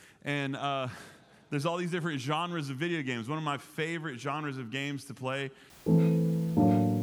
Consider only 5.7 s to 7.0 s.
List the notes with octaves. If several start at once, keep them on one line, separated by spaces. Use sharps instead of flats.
E3 A3 C4
A2 F#3 A#3 D4